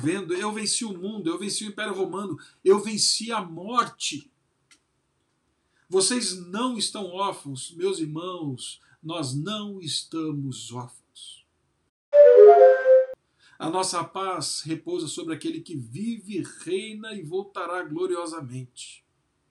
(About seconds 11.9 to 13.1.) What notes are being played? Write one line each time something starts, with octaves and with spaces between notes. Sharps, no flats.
D5
B4
G#4
F5
C5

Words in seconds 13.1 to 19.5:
A nossa paz repousa sobre aquele que vive, reina e voltará gloriosamente.